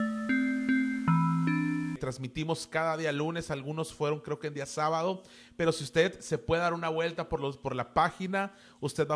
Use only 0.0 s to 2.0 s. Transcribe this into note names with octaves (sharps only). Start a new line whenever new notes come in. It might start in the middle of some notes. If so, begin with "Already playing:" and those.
Already playing: A3 D5
C4
C4
E3
D4